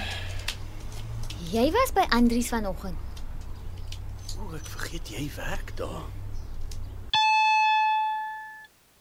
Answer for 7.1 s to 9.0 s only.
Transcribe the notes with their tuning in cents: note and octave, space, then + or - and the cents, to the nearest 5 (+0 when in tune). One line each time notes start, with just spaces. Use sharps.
A5 -25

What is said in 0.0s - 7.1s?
Jy was by Andries vanoggend. O, ek vergeet jy werk daar.